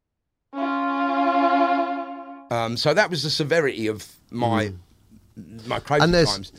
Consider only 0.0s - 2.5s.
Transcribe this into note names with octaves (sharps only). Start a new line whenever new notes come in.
C#4 F4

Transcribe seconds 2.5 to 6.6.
Um, so that was the severity of my my crazy and there's times.